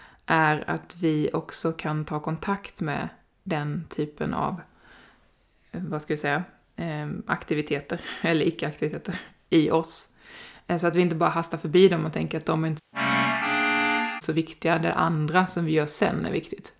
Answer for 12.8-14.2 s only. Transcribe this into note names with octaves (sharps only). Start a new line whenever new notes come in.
C3 G3 A3 A#3 C#4
A#3 D4 G#4 G5 A5